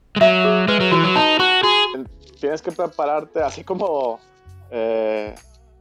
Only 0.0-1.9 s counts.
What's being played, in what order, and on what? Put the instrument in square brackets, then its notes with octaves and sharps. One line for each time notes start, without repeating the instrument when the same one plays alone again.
[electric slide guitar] G#3
[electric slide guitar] F#3 [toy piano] E5
[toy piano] G#4
[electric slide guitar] G#3 [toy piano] B4
[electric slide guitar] F#3
[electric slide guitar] E3 [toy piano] F#4
[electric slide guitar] F#3
[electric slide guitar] D#4 [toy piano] A5
[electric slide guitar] F#4 [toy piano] C#6
[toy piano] F#4 [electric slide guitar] G#4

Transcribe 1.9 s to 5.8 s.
tienes que prepararte, así como eh,